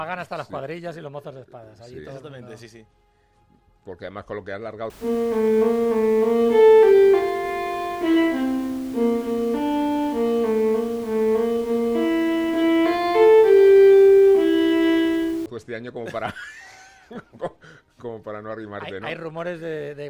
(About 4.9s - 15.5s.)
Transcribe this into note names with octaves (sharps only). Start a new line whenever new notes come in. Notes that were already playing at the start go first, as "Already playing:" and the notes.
A#3
A3
A#3
A3
A#3
A4
G4
F4
E4
C4
A#3
A#3
D4
A#3
A3
A#3
A3
A#3
A#3
E4
E4
F4
A4
G4
E4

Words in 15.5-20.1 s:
tú este año como para... como para no arrimarte, Hay, ¿no? hay rumores de, de